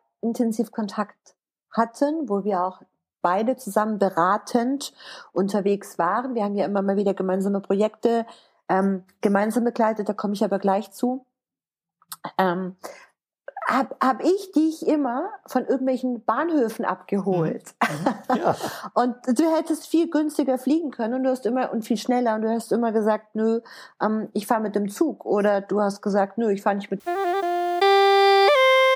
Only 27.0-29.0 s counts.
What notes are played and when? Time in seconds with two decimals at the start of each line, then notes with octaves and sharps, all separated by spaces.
27.07 F4
27.16 G4
27.25 F4
27.34 G4
27.42 F4
27.81 G4
28.49 D5
28.56 C5